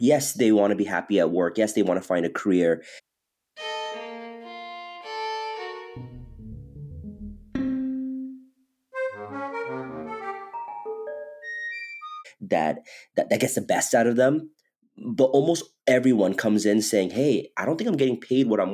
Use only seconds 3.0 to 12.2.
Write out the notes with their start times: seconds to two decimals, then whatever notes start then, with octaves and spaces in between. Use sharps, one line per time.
3.57 A4 D#5
3.94 A#3
4.42 F4
5.03 A4 D5
5.56 F#4 A#4
5.96 B2
6.13 D1
6.39 A2
6.51 C#2
6.75 D3
6.90 E2
7.03 G#3
7.18 D#1
7.55 C4
8.94 C5
9.11 G#2
9.31 C#4
9.52 A#4
9.66 C3
9.84 D#2
10.06 A4
10.20 G4
10.53 A#5
10.68 G#5
10.85 A4
11.07 D5
11.42 A#6
11.71 D7
12.02 D#6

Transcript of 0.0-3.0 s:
Yes, they want to be happy at work. Yes, they want to find a career